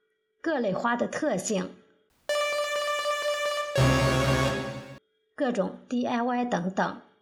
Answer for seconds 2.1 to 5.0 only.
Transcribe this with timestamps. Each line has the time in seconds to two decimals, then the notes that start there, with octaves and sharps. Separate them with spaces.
2.29 D5
3.76 C#2 C3 C#5